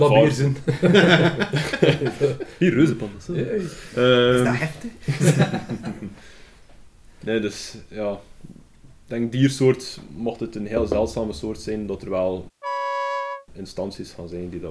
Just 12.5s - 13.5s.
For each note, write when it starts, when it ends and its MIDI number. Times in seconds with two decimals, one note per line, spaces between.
12.64 13.39 73
12.64 13.33 83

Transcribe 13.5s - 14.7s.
instanties gaan zijn die dat